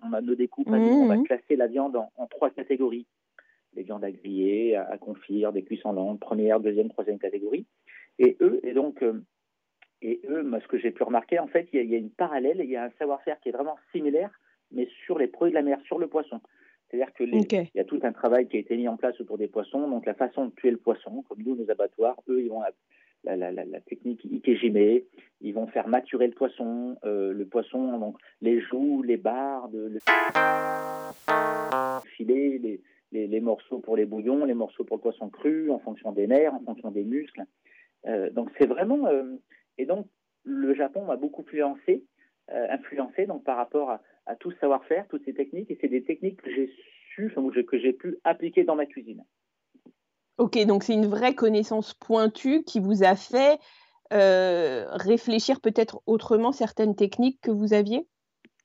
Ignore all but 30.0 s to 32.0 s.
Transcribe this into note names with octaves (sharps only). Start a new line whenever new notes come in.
E4 F4 G#4 A4 E5 F#5
D#3 C4 G5
D#3 A3
C3